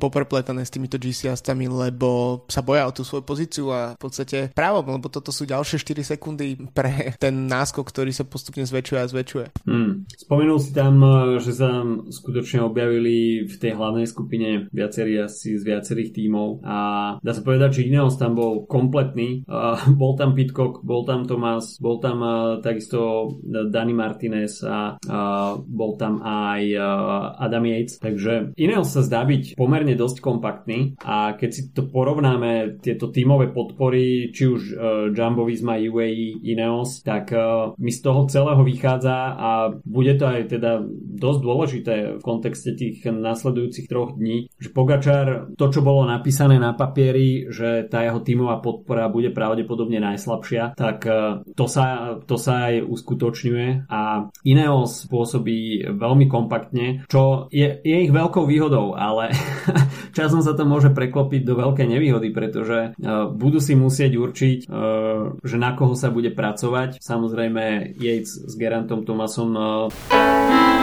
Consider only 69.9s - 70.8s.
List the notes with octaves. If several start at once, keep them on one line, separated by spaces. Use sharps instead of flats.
A3 C#4 B4
C4 E4